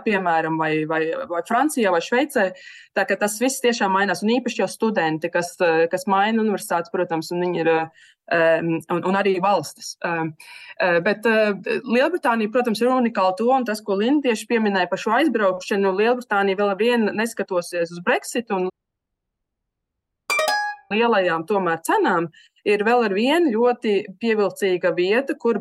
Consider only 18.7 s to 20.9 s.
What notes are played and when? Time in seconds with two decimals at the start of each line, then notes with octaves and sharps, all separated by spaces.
20.30 D6
20.39 D#5
20.48 G#5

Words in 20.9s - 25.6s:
lielajām tomēr cenām, ir vēl ar vienu ļoti pievilcīga vieta, kur